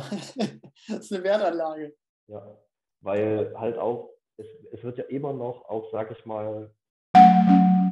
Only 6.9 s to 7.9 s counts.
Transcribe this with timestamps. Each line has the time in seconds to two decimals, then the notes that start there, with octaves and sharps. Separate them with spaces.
7.14 F#3 A3 C#4 F#5
7.47 F#3 C#4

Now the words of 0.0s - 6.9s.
das ist eine Wertanlage. Ja, weil halt auch es, es wird ja immer noch auch, sage ich mal,